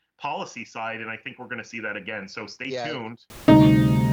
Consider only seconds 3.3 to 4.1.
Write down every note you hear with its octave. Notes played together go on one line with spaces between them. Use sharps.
D2 C3 G3 D#4